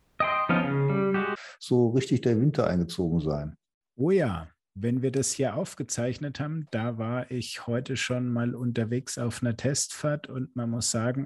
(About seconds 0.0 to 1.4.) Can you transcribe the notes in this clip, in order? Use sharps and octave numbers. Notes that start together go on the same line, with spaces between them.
D#5 G5 C6
F3 B3 C#4 D#4 F4
C#3
G3
G#3 F#4 G4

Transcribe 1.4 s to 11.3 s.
so richtig der Winter eingezogen sein. Oh ja, wenn wir das hier aufgezeichnet haben, da war ich heute schon mal unterwegs auf einer Testfahrt und man muss sagen,